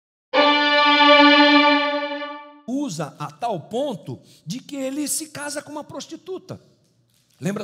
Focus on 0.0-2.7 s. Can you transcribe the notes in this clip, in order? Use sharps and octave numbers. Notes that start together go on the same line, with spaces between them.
D4 D5